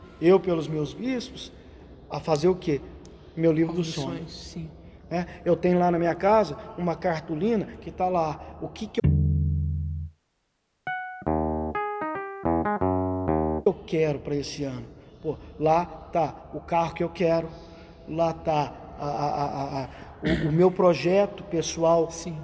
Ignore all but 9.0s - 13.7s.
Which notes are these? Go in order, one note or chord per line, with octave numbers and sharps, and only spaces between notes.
E2 D3 G3
F#5
D#2
G#4
D#4
G4
E2
G#3
F#2
D#2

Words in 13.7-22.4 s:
eu quero para esse ano. Pô, lá tá o carro que eu quero, lá tá a, a, a, o, o, meu projeto pessoal Sim.